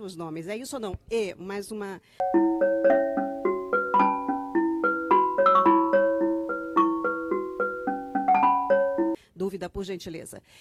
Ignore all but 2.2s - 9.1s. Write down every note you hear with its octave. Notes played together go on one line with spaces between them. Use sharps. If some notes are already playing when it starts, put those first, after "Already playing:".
Already playing: C#5 F#5
E4
C#5
C#5
C#4 E5
C#4
F#4
B4
B5
C#4 A5
C#4
E4
B4
F#4 B5
C#5
E6
C#6
E4 B5
C#5
E4
B4
E4 C#6
B4
F#4
B4
C#4
C#4
F#5
A5
C#4 B5
C#5
E4